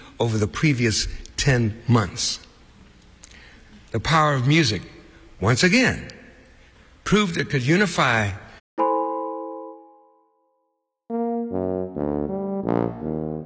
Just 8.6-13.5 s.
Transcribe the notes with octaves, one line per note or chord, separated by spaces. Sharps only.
E4 A4 C5 G#5 B5 C6
A#3
F#2
D2
G3
A#1
D#2